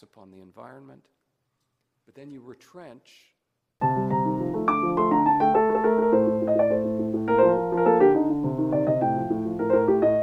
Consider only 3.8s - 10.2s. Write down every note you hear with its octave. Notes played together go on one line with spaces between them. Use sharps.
C3 A5
G3
C3 A#5
D#3
F3
A3
D3 D6
F3
A3 C6
D3 A#5
D3 A5
A3 G5
A3 A4
A3
A4
A3 A#4
A3 A#4
A2 C5
A2
A2
D#5
A2 D5
A3 C5
A2
A2
A2
A#3 A#4
F3 C5
A#4
F3
F3
A#4
A#3 A4
D3 G4
D3 D#4
D3
C3
D#3
C3 D5
C3 D#5
A2 G5
F3
A2
F3
A2 A#4
C5
A2 A#4
A2 G4
A2 D#5